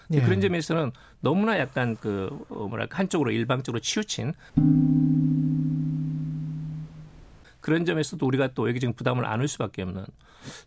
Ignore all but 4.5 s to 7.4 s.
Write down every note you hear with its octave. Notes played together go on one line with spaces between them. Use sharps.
D#3 B3 C4 D4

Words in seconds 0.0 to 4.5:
네. 그런 점에서는 너무나 약간 그 어, 뭐랄까 한쪽으로 일방적으로 치우친